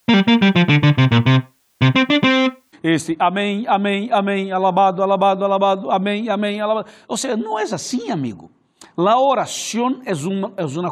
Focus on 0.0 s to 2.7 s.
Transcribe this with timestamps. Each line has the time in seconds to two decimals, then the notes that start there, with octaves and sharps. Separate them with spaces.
0.09 A#3
0.14 G3
0.28 A#3
0.42 G3
0.56 F3
0.69 D3
0.83 D3
0.98 C3
1.12 A#2
1.26 C3
1.82 C3
1.96 C4
2.10 D4
2.24 C4